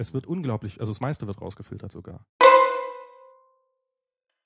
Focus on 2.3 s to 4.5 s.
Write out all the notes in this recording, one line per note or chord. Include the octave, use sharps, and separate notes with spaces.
B4 C5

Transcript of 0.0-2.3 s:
es wird unglaublich, also das meiste wird rausgefiltert sogar.